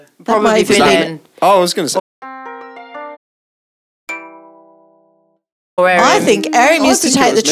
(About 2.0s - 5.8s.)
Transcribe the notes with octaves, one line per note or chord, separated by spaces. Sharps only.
C4
A#4
E6
F5
D4
E3 G3 D7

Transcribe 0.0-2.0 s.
Probably might have been Billen Oh, I was going to say.